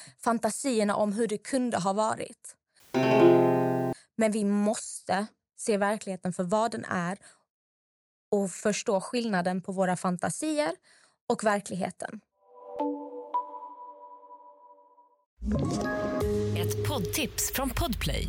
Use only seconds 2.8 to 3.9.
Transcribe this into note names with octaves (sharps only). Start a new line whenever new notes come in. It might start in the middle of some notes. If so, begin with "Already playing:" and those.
C3
A3
G#3
F3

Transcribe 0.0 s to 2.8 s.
Fantasierna om hur det kunde ha varit.